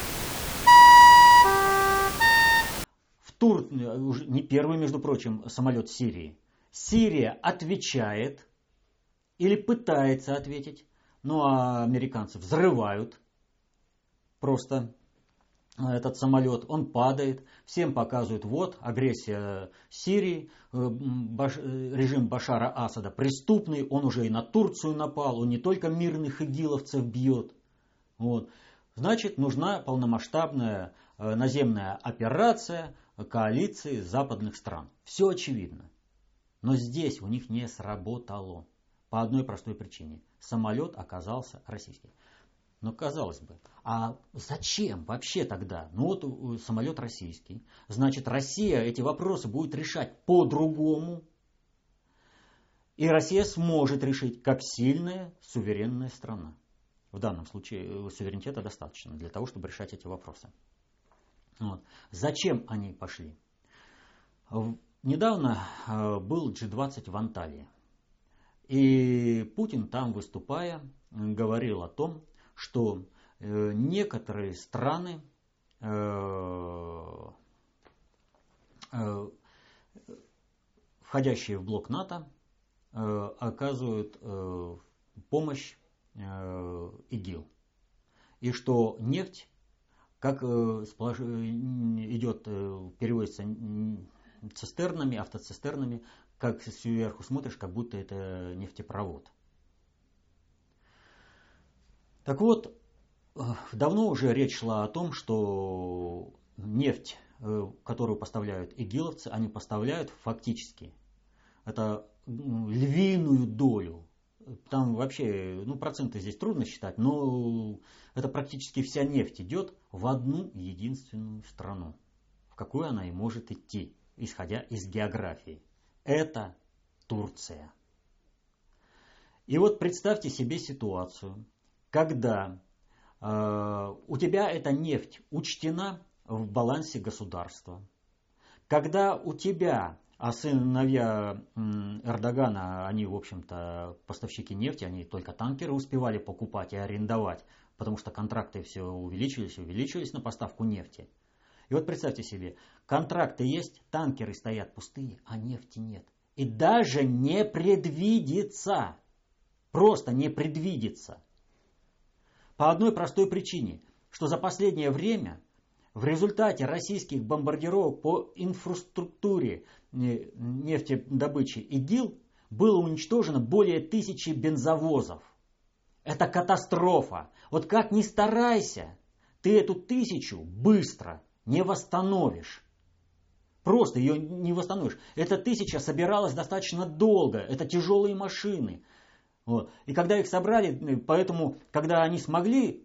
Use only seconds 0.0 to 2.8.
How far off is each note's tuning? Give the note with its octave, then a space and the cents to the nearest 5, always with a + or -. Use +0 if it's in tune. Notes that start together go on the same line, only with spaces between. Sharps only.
B5 -35
G4 -5
A#5 -30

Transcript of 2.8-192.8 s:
В Тур, э, не первый, между прочим, самолет Сирии. Сирия отвечает или пытается ответить. Ну а американцы взрывают просто этот самолет, он падает, всем показывают, вот, агрессия Сирии, э, баш, э, режим Башара Асада преступный, он уже и на Турцию напал, он не только мирных игиловцев бьет. Вот. Значит, нужна полномасштабная э, наземная операция коалиции западных стран. Все очевидно. Но здесь у них не сработало. По одной простой причине. Самолет оказался российский. Но казалось бы, а зачем вообще тогда? Ну вот э, самолет российский. Значит, Россия эти вопросы будет решать по-другому. И Россия сможет решить как сильная суверенная страна. В данном случае э, суверенитета достаточно для того, чтобы решать эти вопросы. Вот. Зачем они пошли? Недавно э, был G20 в Анталии. И Путин там выступая говорил о том, что э, некоторые страны э, э, входящие в блок НАТО, оказывают помощь ИГИЛ. И что нефть, как идет, переводится цистернами, автоцистернами, как сверху смотришь, как будто это нефтепровод. Так вот, давно уже речь шла о том, что нефть, э, которую поставляют игиловцы, они поставляют фактически это львиную долю. Там вообще, ну проценты здесь трудно считать, но это практически вся нефть идет в одну единственную страну, в какую она и может идти, исходя из географии это Турция. И вот представьте себе ситуацию, когда э, у тебя эта нефть учтена в балансе государства, когда у тебя, а сыновья Эрдогана, они, в общем-то, поставщики нефти, они только танкеры успевали покупать и арендовать, потому что контракты все увеличились, увеличились на поставку нефти– и вот представьте себе, контракты есть, танкеры стоят пустые, а нефти нет. И даже не предвидится, просто не предвидится. По одной простой причине, что за последнее время в результате российских бомбардировок по инфраструктуре э, нефтедобычи ИГИЛ было уничтожено более тысячи бензовозов. Это катастрофа. Вот как ни старайся, ты эту тысячу быстро не восстановишь. Просто ее не восстановишь. Эта тысяча собиралась достаточно долго. Это тяжелые машины. Вот. И когда их собрали, поэтому, когда они смогли